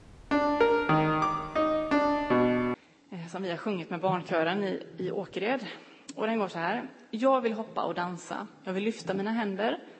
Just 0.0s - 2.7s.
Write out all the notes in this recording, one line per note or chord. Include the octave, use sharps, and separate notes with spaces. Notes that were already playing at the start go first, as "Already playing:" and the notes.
D4
A#4
D#3
D6
D#4
D4
B2